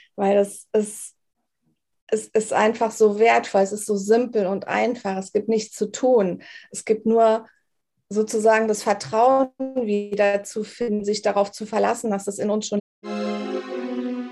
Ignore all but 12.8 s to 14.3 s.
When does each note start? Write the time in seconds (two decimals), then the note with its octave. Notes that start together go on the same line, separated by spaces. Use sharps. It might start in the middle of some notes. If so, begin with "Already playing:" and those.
13.02 G#3 F4 G#4 C5 C6 E6
13.37 C4 F#4
13.68 B3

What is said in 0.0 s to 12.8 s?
weil das ist, es ist einfach so wertvoll, es ist so simpel und einfach, es gibt nichts zu tun. Es gibt nur sozusagen das Vertrauen wieder zu finden, sich darauf zu verlassen, dass das in uns schon